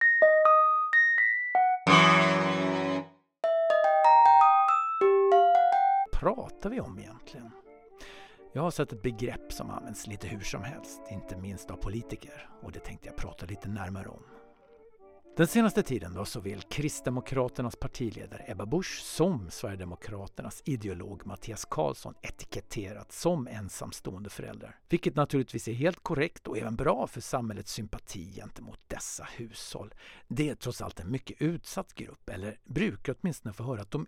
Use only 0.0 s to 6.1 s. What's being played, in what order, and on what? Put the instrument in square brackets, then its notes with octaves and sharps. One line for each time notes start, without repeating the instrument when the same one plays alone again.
[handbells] A#6
D#5
D#6
A#6
B6
F#5
[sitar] F#2 E3
[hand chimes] E5
D#5
G5
A#5
G5
D#6
E6
G4
F5
F#5
G5